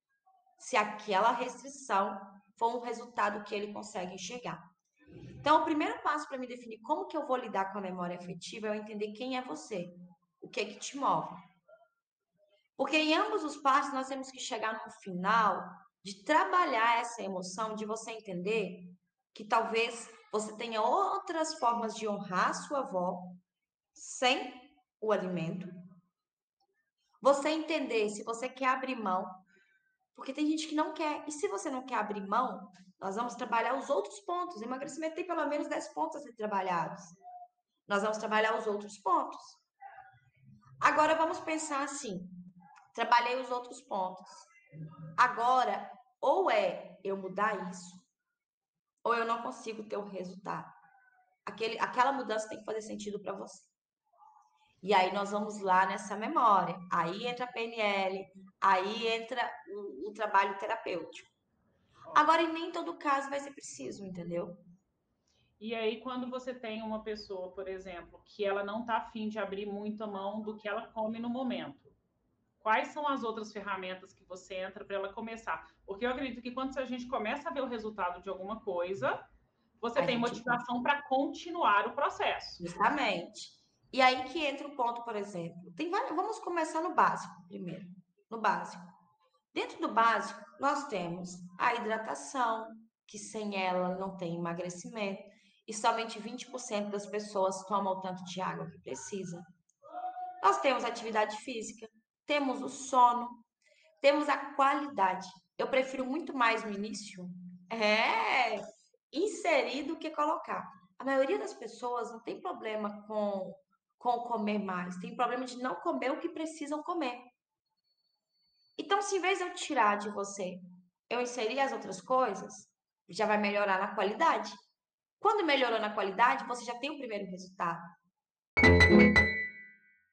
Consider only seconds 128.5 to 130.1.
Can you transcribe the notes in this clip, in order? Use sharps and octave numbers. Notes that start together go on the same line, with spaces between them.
C#7
F2 B6
B6
F3 G#3 B3
C#7
B6